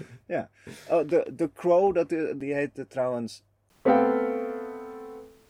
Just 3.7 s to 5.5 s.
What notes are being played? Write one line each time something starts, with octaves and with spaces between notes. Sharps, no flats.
A3 B3 C4 A4 F5 G5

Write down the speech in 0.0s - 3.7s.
ja. Oh, de, de Crow, dat, die heette trouwens